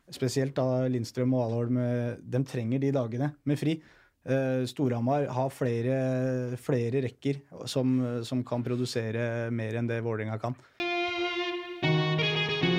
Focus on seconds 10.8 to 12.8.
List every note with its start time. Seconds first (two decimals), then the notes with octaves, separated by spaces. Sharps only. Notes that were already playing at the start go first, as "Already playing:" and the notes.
Already playing: F4
11.83 D#3 F#4
12.19 A#4
12.23 G#4
12.36 G#4
12.49 G#4
12.62 F3 F#4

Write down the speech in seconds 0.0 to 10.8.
Spesielt da Lindstrøm og Alholm. De trenger de dagene med fri. Eh, Storhamar har flere, flere rekker som, som, kan produsere mer enn det Vålerenga kan.